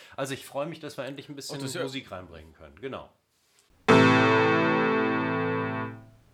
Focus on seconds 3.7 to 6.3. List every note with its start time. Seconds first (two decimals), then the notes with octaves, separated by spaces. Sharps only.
3.88 A2 C3 E3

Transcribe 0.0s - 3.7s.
Also ich freue mich, dass wir endlich ein bisschen das ist ja- Musik reinbringen können. Genau.